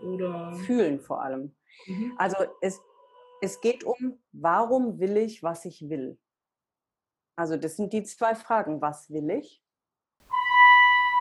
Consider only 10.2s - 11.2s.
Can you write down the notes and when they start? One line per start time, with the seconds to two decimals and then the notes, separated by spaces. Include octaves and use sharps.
10.32 B5